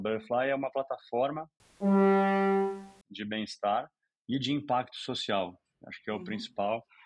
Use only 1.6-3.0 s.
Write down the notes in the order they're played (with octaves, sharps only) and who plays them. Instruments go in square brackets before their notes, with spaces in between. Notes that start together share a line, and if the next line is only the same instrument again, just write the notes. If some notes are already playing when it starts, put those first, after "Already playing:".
[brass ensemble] G3